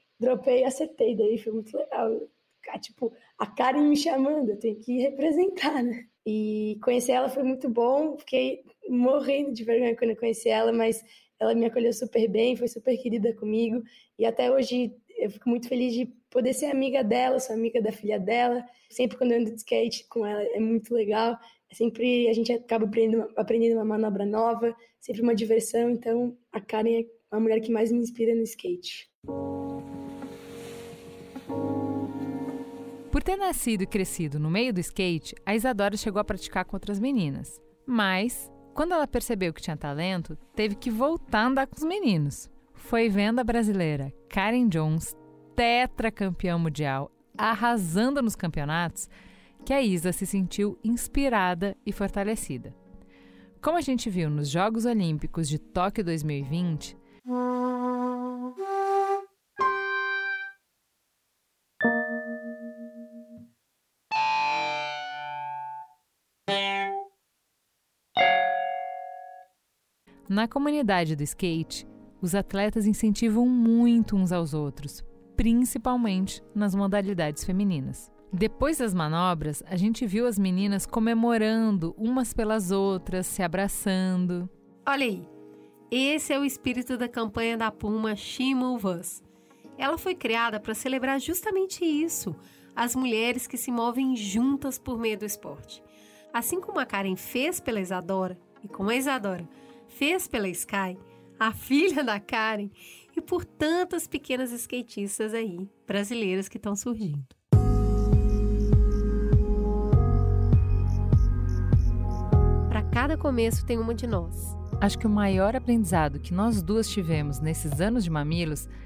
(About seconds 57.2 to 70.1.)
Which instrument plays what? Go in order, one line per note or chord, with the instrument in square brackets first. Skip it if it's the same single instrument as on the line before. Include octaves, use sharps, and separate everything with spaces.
[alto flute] B3
G4
[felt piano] G4 C6 [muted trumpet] G5
[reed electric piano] A#3 D#5 A6
[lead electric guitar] F#5 A5
[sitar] G3
[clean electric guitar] C#5 F5 F#5